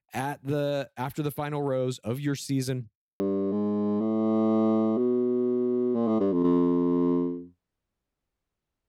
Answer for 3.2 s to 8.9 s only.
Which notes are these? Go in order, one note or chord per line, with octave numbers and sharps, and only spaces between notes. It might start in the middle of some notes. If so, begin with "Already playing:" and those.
Already playing: G2
G#2
A2
B2
A#2
A2
G2
F2
F2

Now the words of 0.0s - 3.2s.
at the after the final rose of your season